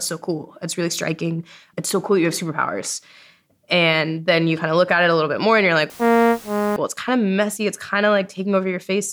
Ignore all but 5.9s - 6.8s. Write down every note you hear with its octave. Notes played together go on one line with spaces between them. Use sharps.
A#3
G#3